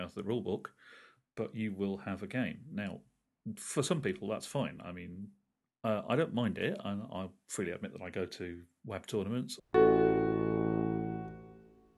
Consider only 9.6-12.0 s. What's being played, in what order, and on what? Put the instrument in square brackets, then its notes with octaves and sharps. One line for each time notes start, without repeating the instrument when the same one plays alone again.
[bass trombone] A1 [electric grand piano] F#4 [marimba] A4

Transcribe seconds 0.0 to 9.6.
out of the rule book, but you will have a game. Now, for some people, that's fine. I mean, uh, I don't mind it. I, I freely admit that I go to WAB tournaments.